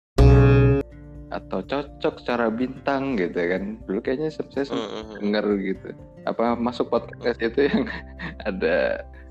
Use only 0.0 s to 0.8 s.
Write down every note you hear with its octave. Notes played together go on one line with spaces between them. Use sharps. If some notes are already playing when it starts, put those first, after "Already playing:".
B1 C#3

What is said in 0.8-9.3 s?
atau cocok secara bintang gitu kan. Dulu kayaknya saya mm-hmm. denger gitu. Apa masuk podcast itu yang ada